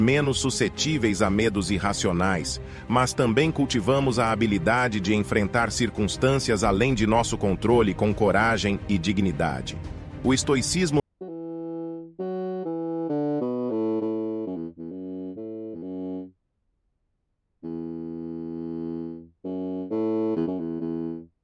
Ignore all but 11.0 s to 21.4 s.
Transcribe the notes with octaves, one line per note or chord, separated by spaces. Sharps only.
F#3
E3
F#3
E3
D3
B2
A2
A2
F#2
E2
E2
F#2
A2
E2
F#2
E2
F#2
A2
E2
F#2
E2
E2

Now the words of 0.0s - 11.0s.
menos suscetíveis a medos irracionais, mas também cultivamos a habilidade de enfrentar circunstâncias além de nosso controle com coragem e dignidade. O estoicismo